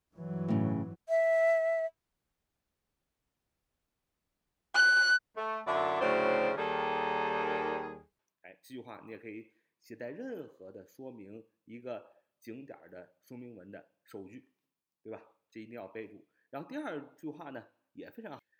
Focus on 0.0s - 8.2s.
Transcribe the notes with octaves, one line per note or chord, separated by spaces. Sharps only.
G2 E3 F#3
A2 C#3
E5
F#6
A3
F#2 D3 E4 D5 E5
D2 A2 C#3 F#3 D4 C5
D#2 D#3 G3 A#3 G#4 A4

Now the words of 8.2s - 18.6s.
哎，这句话你也可以写在任何的说明一个景点的说明文的首句，对吧？这一定要备注。然后第二句话呢，也非常，